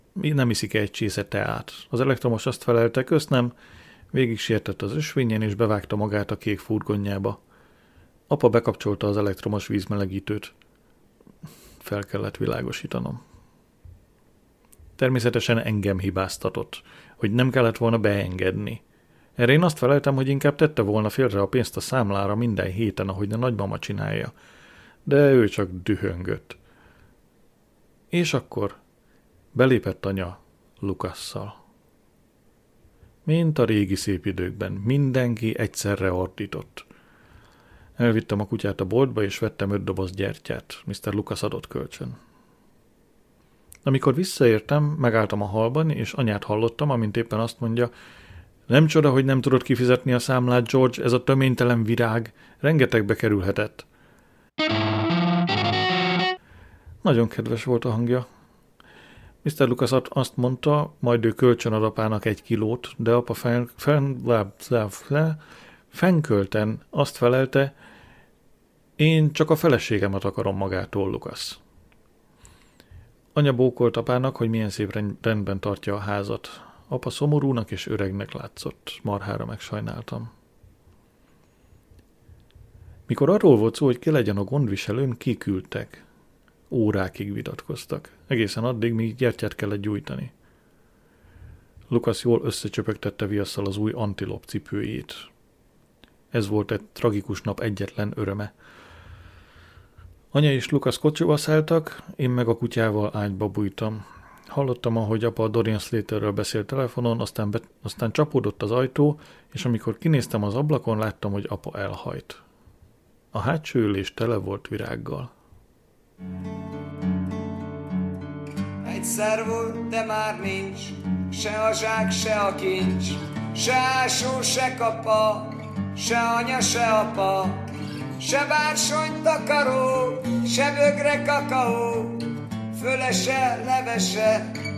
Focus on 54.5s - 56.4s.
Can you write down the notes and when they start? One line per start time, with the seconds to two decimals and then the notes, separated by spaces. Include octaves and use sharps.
54.59 D#4
54.69 G#2 E4
55.10 F3
55.49 G#2 G4
55.57 F#4
55.64 F4
55.72 F#4
55.89 F3
56.19 F#4